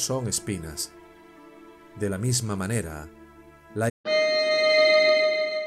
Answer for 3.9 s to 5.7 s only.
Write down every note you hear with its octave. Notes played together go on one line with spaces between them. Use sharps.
D#5 C7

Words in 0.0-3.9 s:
son espinas. De la misma manera, la